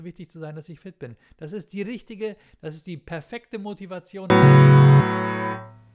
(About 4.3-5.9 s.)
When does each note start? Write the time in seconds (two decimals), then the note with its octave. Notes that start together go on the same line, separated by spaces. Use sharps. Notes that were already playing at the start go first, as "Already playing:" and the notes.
Already playing: A2 F#3 B3
4.42 C#3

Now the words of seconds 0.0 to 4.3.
wichtig zu sein, dass ich fit bin. Das ist die richtige, das ist die perfekte Motivation,